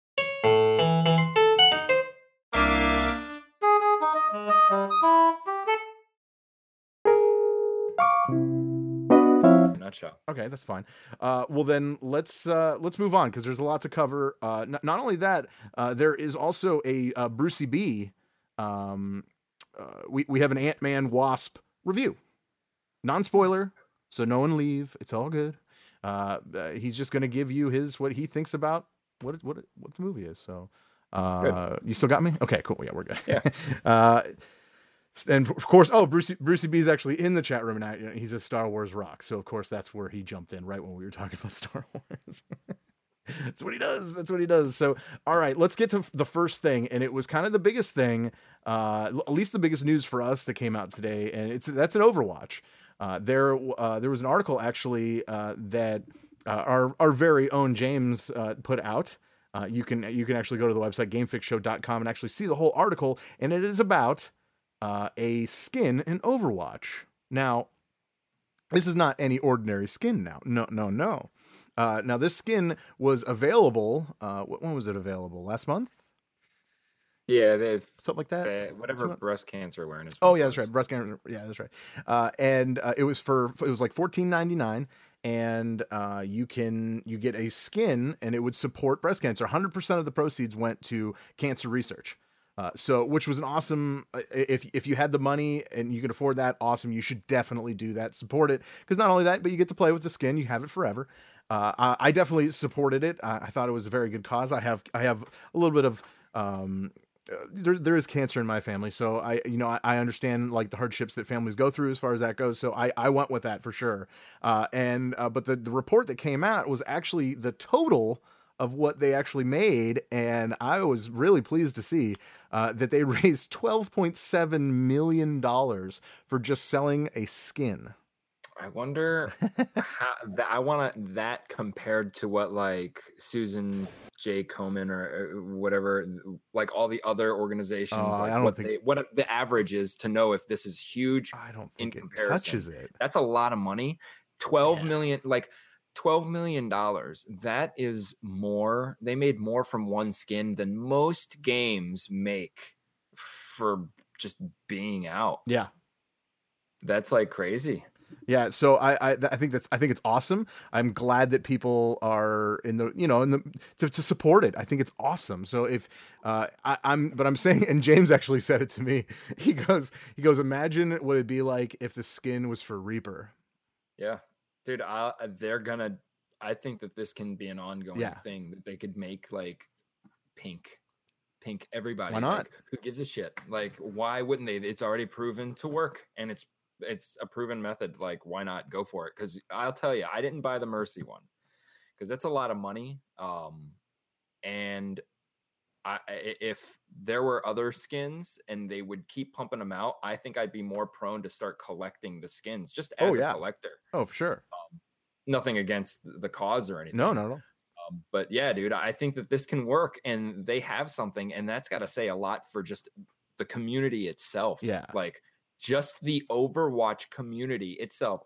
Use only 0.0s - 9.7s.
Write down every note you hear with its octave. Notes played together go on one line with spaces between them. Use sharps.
C#5
A2
E3
E3
C6
A4
F#5
D#4
C5
C2 A#3 D4 E5 D6
G#4
G#4
D#4
D#5
G#3
D#5
G3
D#6
E4
G4
A4
G#4 A#4
F5 C#6 D6
C3 E4
B3 D4 F#4 B4 D#5
F3 C4 E4 C#5 E5 F5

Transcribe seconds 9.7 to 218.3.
Nutshell. Okay, that's fine. Uh, well, then let's uh, let's move on because there's a lot to cover. Uh, n- not only that, uh, there is also a uh, Brucey B. Um, uh, we we have an Ant Man Wasp review, non spoiler, so no one leave. It's all good. Uh, uh, he's just going to give you his what he thinks about what what what the movie is. So, uh, you still got me? Okay, cool. Yeah, we're good. Yeah. uh, and of course, oh, Brucey Brucey B is actually in the chat room, and he's a Star Wars rock. So of course, that's where he jumped in right when we were talking about Star Wars. that's what he does. That's what he does. So, all right, let's get to the first thing, and it was kind of the biggest thing, uh, at least the biggest news for us that came out today, and it's that's an Overwatch. Uh, there, uh, there was an article actually uh, that uh, our our very own James uh, put out. You can you can actually go to the website gamefixshow.com and actually see the whole article, and it is about a skin in Overwatch. Now, this is not any ordinary skin. Now, no, no, no. Now, this skin was available. When was it available? Last month, Yeah, they've something like that. uh, whatever breast cancer awareness. Oh yeah, that's right. Breast cancer. Yeah, that's right. Uh, and uh, it was for it was like fourteen ninety nine, and uh, you can you get a skin, and it would support breast cancer. Hundred percent of the proceeds went to cancer research. Uh, so, which was an awesome. uh, If if you had the money and you can afford that, awesome. You should definitely do that. Support it because not only that, but you get to play with the skin. You have it forever. Uh, I, I definitely supported it. I, I thought it was a very good cause. I have I have a little bit of um, there, there is cancer in my family so i you know I, I understand like the hardships that families go through as far as that goes so i i went with that for sure. Uh and uh, but the, the report that came out was actually the total of what they actually made and i was really pleased to see uh, that they raised 12.7 million dollars for just selling a skin I wonder how that I want that compared to what like Susan G. Komen or, or whatever, like all the other organizations, Oh, I like don't what think- they, what the average is to know if this is huge. i don't In think it comparison. touches it That's a lot of money. Twelve million, like twelve million dollars. That is more. They made more from one skin than most games make for just being out. yeah That's like crazy. Yeah, so I, I I think that's I think it's awesome. I'm glad that people are in the you know in the to, to support it. I think it's awesome. So if uh, I, I'm but I'm saying and James actually said it to me. He goes he goes imagine what it'd be like if the skin was for Reaper. Yeah, dude, I, they're gonna. I think that this can be an ongoing Yeah. thing that they could make like pink, pink. Everybody, Why not? like, who gives a shit? Like, why wouldn't they? It's already proven to work, and it's it's a proven method. Like, why not go for it? Because I'll tell you, I didn't buy the Mercy one because that's a lot of money. Um, and I, if there were other skins and they would keep pumping them out, I think I'd be more prone to start collecting the skins just Oh, as yeah. a collector Oh, for sure. nothing against the cause or anything. No, no, no. Um, but yeah, dude, I think that this can work, and they have something, and that's got to say a lot for just the community itself. Yeah. like just the Overwatch community itself.